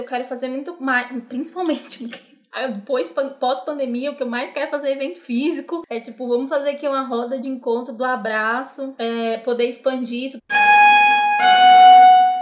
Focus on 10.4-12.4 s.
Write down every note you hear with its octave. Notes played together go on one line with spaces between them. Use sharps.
G#5
F#5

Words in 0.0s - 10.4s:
Eu quero fazer muito mais, principalmente depois, pós-pandemia, o que eu mais quero é fazer evento físico. É tipo, vamos fazer aqui uma roda de encontro do abraço, é, poder expandir isso